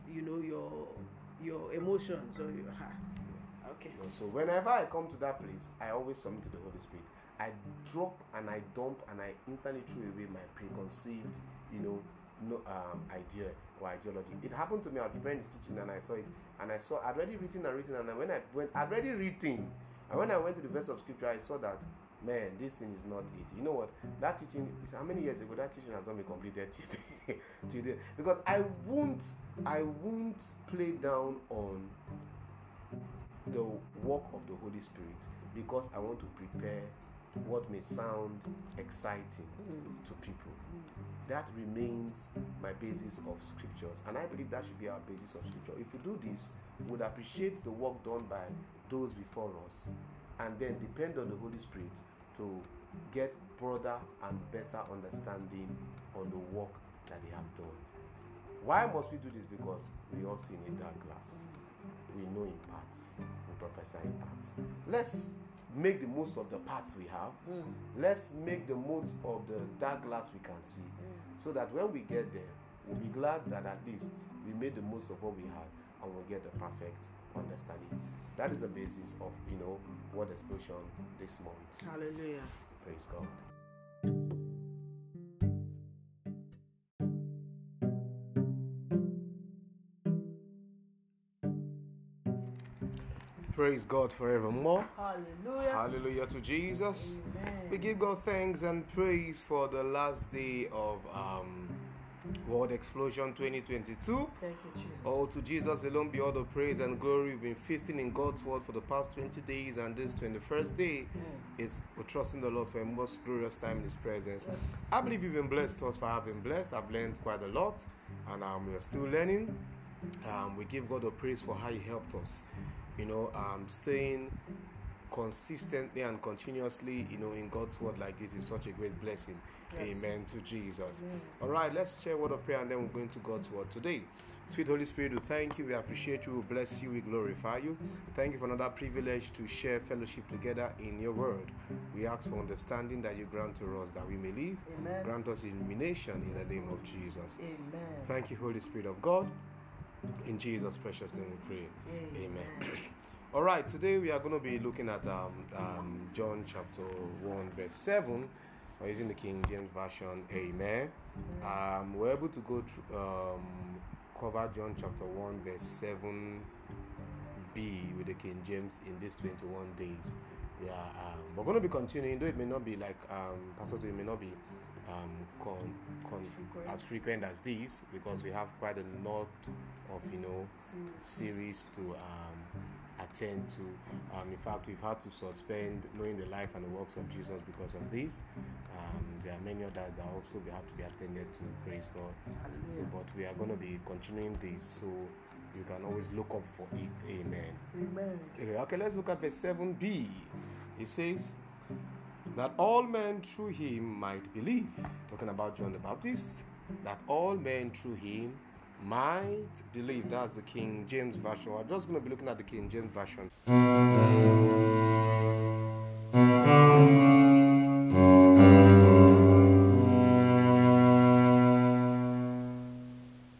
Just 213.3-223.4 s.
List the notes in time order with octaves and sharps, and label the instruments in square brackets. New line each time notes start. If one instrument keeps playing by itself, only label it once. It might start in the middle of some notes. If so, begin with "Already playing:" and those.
[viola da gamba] B2
A2
A2
B2
D3
C#3
F#2
G2
F#2
G2
B2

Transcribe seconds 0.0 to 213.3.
you know your your emotions or your ha okay So whenever I come to that place, I always submit to the Holy Spirit. I drop and I dump and I instantly throw away my preconceived, you know, no um, idea or ideology. It happened to me. I was preparing the teaching and I saw it, and I saw I'd already written and written, and when I went, I'd already written, and when I went to the verse of scripture, I saw that. Man, this thing is not it. You know what? That teaching is how many years ago? That teaching has not been completed today. today. Because I won't, I won't play down on the work of the Holy Spirit because I want to prepare what may sound exciting to people. That remains my basis of scriptures, and I believe that should be our basis of scripture. If we do this, we would appreciate the work done by those before us, and then depend on the Holy Spirit to get broader and better understanding on the work that they have done. Why must we do this? Because we all see in a dark glass. We know in parts, we prophesy in parts. Let's make the most of the parts we have. Mm. Let's make the most of the dark glass we can see. So that when we get there, we'll be glad that at least we made the most of what we had and we'll get the perfect understanding. That is the basis of you know what explosion this month. Hallelujah. Praise God. Praise God forevermore. Hallelujah. Hallelujah to Jesus. Amen. We give God thanks and praise for the last day of um, Word Explosion 2022. Thank you, Jesus. Oh, to Jesus alone be all the praise and glory. We've been feasting in God's word for the past 20 days, and this 21st day is we're trusting the Lord for a most glorious time in His presence. I believe you've been blessed. Us for having blessed. I've learned quite a lot, and um, we're still learning. Um, we give God the praise for how He helped us. You know, um, staying consistently and continuously, you know, in God's word like this is such a great blessing. Yes. Amen to Jesus. All right, let's share a word of prayer and then we're going to God's word today. Sweet Holy Spirit, we thank you, we appreciate you, we bless you, we glorify you. Thank you for another privilege to share fellowship together in your word. We ask for understanding that you grant to us that we may live. Amen. Grant us illumination in the name of Jesus. Amen. Thank you, Holy Spirit of God. In Jesus' precious name we pray. Amen. All right, today we are going to be looking at um, um, John chapter 1, verse 7. We're using the King James Version. Amen. Um, we're able to go through, um, cover John chapter 1, verse 7b with the King James in these 21 days. Yeah, um, we're going to be continuing, though it may not be like, um, Pastor, it may not be um, con, con, As frequent. as frequent as these because we have quite a lot of, you know, series to um, attend to. Um, in fact, we've had to suspend knowing the life and the works of Jesus because of this. Um, there are many others that also we have to be attended to. Praise God. So, but we are going to be continuing this, so you can always look up for it. Amen. Amen. Okay, let's look at verse 7b. It says, That all men through him might believe. Talking about John the Baptist. That all men through him might believe. That's the King James Version. We're just going to be looking at the King James Version